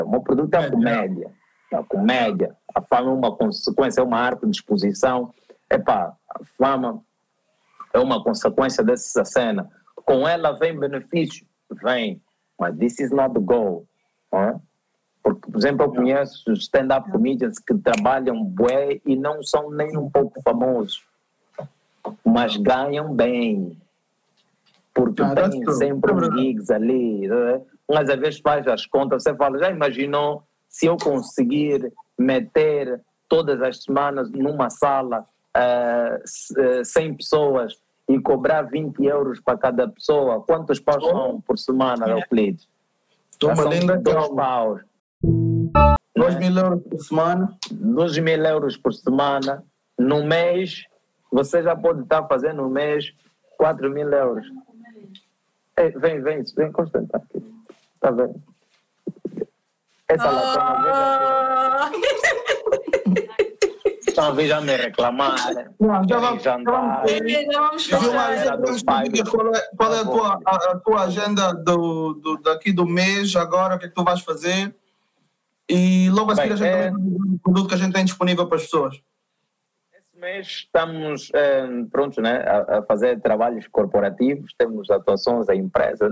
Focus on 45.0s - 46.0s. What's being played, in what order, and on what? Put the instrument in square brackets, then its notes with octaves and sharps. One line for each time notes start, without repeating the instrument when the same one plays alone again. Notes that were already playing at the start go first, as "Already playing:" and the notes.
[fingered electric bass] A#2 E3
[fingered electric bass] D2 [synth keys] D5 A5 E6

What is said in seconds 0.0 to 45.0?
O meu produto é a comédia. A comédia. A fama é uma consequência, é uma arte de exposição. Epá, a fama é uma consequência dessa cena. Com ela vem benefício? Vem. Mas this is not the goal. É? Porque, por exemplo, eu conheço stand-up comedians que trabalham bué e não são nem um pouco famosos. Mas ganham bem. Porque ah, tem sempre uns gigs ali. Né? Mas às vezes faz as contas, você fala, já imaginou se eu conseguir meter todas as semanas numa sala uh, eh, 100 pessoas e cobrar 20 euros para cada pessoa, quantos paus são por semana, Euclides? Uma linda dois paus.